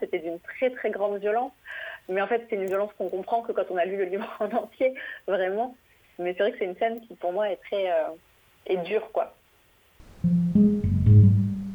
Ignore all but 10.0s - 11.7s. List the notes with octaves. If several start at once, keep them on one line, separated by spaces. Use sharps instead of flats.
F3
G#3
F#1
G#2
G3